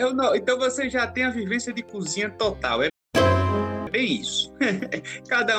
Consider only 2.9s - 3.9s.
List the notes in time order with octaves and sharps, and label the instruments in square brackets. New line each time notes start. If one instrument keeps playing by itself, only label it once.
[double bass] F#2 [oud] C4 E4 C5
[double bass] G#3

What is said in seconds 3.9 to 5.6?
bem isso. Cada